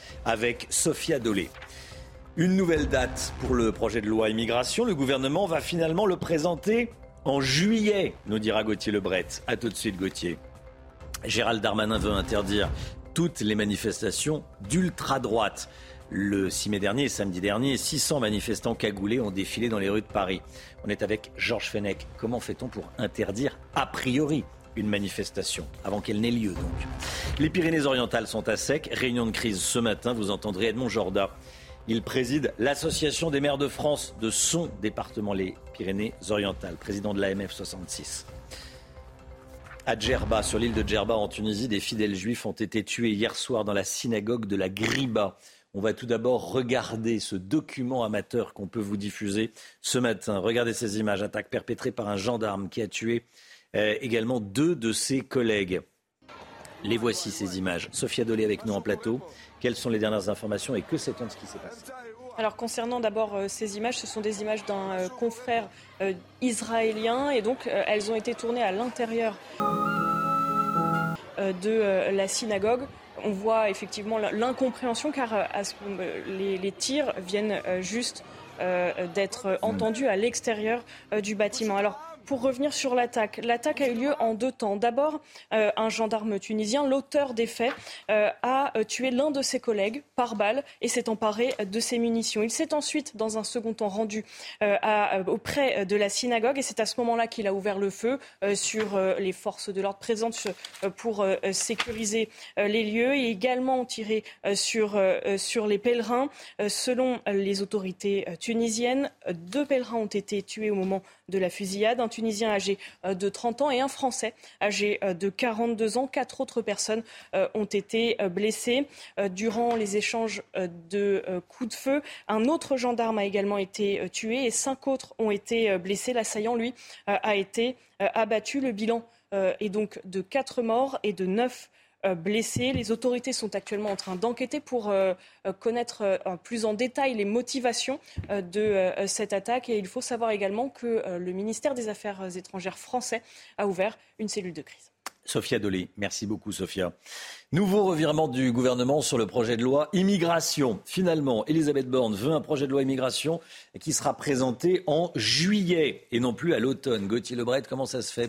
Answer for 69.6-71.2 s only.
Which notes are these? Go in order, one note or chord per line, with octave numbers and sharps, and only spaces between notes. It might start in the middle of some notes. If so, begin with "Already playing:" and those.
Already playing: E3 G#3 C#4 D#6
E3
F6
E3 E6
C#4
G#3
E3
F6